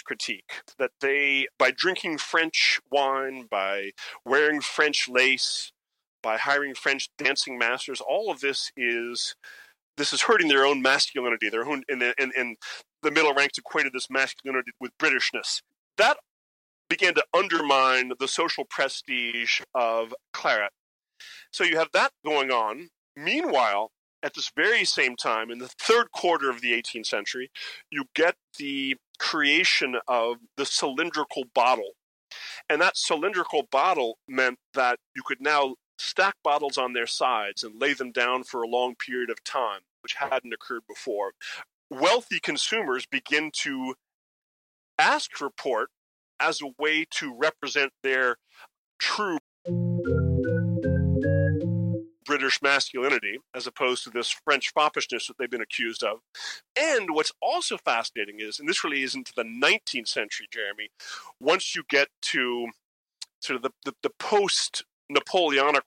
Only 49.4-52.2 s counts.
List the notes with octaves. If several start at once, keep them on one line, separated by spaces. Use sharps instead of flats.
A#2 F3
F2 C3 E3 A#4
A2 F3 B4
F2 C#3 F3 C5
G2 D#3 C#5
A2 F3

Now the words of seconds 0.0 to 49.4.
critique that they, by drinking French wine, by wearing French lace, by hiring French dancing masters, all of this is this is hurting their own masculinity. Their own, and, and, and the middle ranks equated this masculinity with Britishness. That began to undermine the social prestige of claret. So you have that going on. Meanwhile, at this very same time, in the third quarter of the 18th century, you get the creation of the cylindrical bottle. And that cylindrical bottle meant that you could now stack bottles on their sides and lay them down for a long period of time, which hadn't occurred before. Wealthy consumers begin to ask for port as a way to represent their true